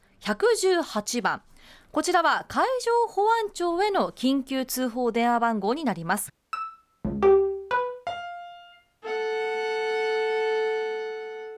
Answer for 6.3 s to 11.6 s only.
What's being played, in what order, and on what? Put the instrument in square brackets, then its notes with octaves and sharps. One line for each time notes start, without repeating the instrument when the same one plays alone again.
[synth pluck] E6
C#2
G4
B4
[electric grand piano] F5
[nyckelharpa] A4 F#5